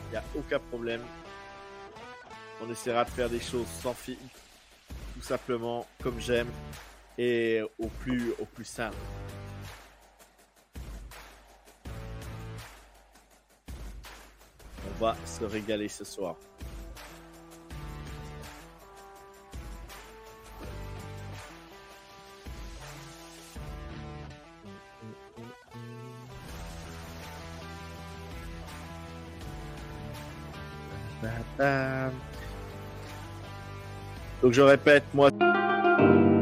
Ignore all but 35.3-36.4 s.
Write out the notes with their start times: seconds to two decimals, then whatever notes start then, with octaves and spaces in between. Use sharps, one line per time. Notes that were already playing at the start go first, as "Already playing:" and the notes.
Already playing: A2 G#3
35.41 F4
35.54 G4
35.69 G4
35.84 F4
35.98 G2 D3 G3 A#3 D#4 E4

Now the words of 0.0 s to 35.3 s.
Il n'y a aucun problème. On essaiera de faire des choses sans fil, tout simplement comme j'aime et au plus au plus simple. On va se régaler ce soir. Donc je répète, moi